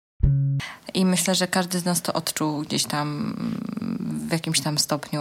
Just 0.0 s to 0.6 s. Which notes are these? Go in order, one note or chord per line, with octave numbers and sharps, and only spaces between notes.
C#3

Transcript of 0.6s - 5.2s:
i myślę, że każdy z nas to odczuł gdzieś tam w jakimś tam stopniu.